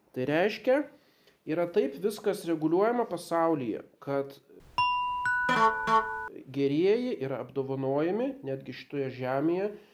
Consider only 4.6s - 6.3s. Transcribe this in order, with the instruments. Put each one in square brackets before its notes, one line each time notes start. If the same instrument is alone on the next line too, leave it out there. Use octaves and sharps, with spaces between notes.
[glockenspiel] B5
F#6
[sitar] B3
A3
A3